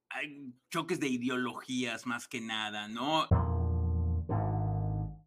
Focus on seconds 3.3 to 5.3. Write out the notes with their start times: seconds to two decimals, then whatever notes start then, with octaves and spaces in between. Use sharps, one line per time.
3.31 E2 A#2 D3 F3
4.29 G#1 G#2 D3